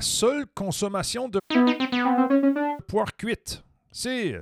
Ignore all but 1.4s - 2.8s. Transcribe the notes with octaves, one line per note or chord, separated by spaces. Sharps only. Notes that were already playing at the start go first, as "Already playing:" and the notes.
D#4
B3 E4
D#4
C4
B3
C4
C4
C#4
C#4
D4